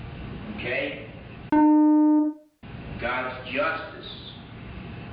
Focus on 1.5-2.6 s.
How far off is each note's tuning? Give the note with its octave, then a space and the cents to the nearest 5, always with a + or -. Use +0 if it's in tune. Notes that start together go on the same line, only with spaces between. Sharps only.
D#4 -45